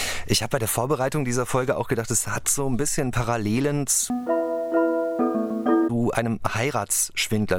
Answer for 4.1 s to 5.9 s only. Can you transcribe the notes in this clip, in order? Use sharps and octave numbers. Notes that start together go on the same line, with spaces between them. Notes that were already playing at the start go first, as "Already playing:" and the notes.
Already playing: B3
E4 B4 E5 B5
E4 B4 E5 B5
B3 E4 A4 D5
A3
A3
B3 E4 A4 D5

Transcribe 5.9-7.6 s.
einem Heiratsschwindler.